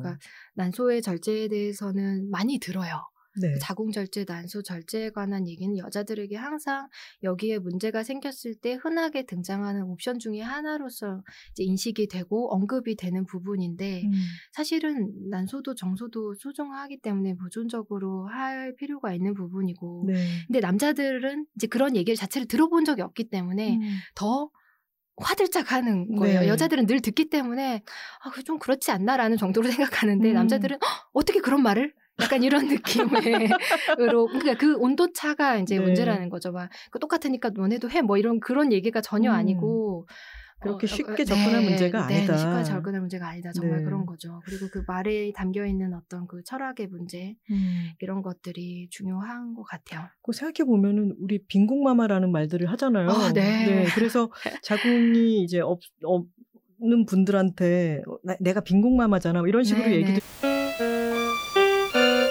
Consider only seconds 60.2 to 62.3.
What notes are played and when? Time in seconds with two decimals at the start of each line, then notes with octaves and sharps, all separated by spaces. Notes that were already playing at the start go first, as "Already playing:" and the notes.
60.43 C#4 E5
60.80 A#3
61.15 D6
61.56 G4
61.95 B3 C5 D5 F6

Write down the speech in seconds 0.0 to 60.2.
그러니까 난소의 절제에 대해서는 많이 들어요. 네. 자궁 절제, 난소 절제에 관한 얘기는 여자들에게 항상 여기에 문제가 생겼을 때 흔하게 등장하는 옵션 중에 하나로서 인식이 되고 언급이 되는 부분인데 음. 사실은 난소도 정소도 소중하기 때문에 보존적으로 할 필요가 있는 부분이고 네. 근데 남자들은 이제 그런 얘기를 자체를 들어본 적이 없기 때문에 음. 더 화들짝 하는 거예요. 네. 여자들은 늘 듣기 때문에 아, 그 좀 그렇지 않나라는 정도로 생각하는데 음. 남자들은 "헉, 어떻게 그런 말을? 약간 이런 느낌으로 그러니까 그 온도 차가 이제 네. 문제라는 거죠. 막그 똑같으니까 너네도 해 뭐 이런 그런 얘기가 전혀 음. 아니고 그렇게 어, 쉽게 어, 접근할 네, 문제가 네, 아니다. 쉽게 접근할 문제가 아니다. 정말 네. 그런 거죠. 그리고 그 말에 담겨 있는 어떤 그 철학의 문제 음. 이런 것들이 중요한 것 같아요. 그 생각해 보면은 우리 빈국마마라는 말들을 하잖아요. 아, 네. 그래서 자궁이 이제 없, 없는 분들한테 나- 내가 빈국마마잖아 뭐 이런 식으로 네, 얘기도 네.